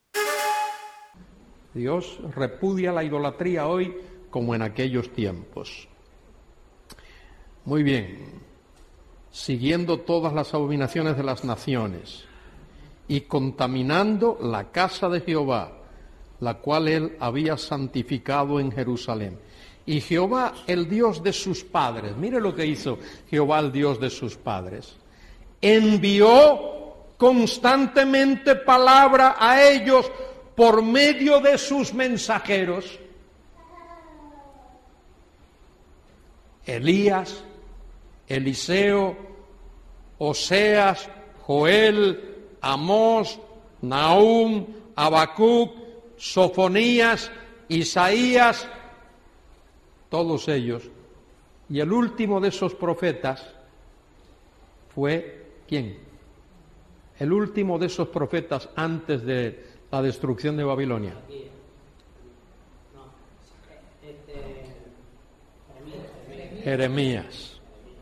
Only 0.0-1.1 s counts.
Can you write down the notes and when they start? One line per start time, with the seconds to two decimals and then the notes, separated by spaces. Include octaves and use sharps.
0.15 G#4
0.26 D5
0.37 G#5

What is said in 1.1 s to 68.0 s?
Dios repudia la idolatría hoy como en aquellos tiempos. Muy bien siguiendo todas las abominaciones de las naciones y contaminando la casa de Jehová, la cual él había santificado en Jerusalén. Y Jehová, el Dios de sus padres, mire lo que hizo Jehová, el Dios de sus padres, envió constantemente palabra a ellos por medio de sus mensajeros. Elías, Eliseo, Oseas, Joel, Amós, Nahum, Habacuc, Sofonías, Isaías, todos ellos. Y el último de esos profetas fue ¿quién? El último de esos profetas antes de la destrucción de Babilonia. Jeremías